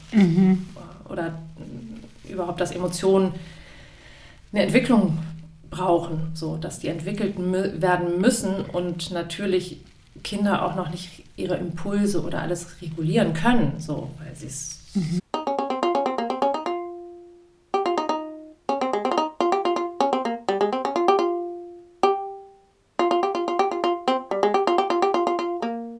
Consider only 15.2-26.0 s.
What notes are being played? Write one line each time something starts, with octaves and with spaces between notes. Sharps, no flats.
D#4
C#4
C#4
C4
F4
C#4
C4
A#3
C4
C#4
D#4
F4
G4
F4
D#4
D#4
C#4
C4
G#3
C4
F4
D#4
F4
G4
F4
F4
C#4
C4
A#3
G3
G#3
C4
C#4
F4
G4
F4
G4
F4
F4
G4
F4
F4
G4
F4
F4
C4
G3
G#3
G4
F4
G4
F4
G4
F4
F4
F4
A#3